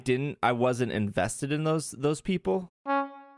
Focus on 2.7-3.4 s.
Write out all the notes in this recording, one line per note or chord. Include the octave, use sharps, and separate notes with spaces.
C#4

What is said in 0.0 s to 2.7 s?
didn't i wasn't invested in those those people